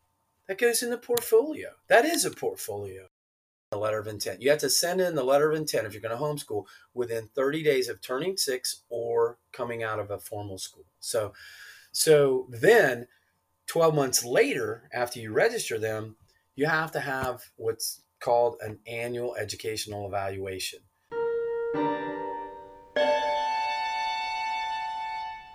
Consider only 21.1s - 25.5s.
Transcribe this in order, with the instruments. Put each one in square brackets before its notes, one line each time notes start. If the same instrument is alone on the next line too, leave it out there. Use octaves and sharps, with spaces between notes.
[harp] A#4
D4 G4 B4 D5 A#5
[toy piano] D5 [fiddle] F#5 A5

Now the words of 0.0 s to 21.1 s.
That goes in the portfolio. That is a portfolio. The letter of intent. You have to send in the letter of intent if you're going to homeschool within 30 days of turning six or coming out of a formal school. So, so then 12 months later, after you register them, you have to have what's called an annual educational evaluation.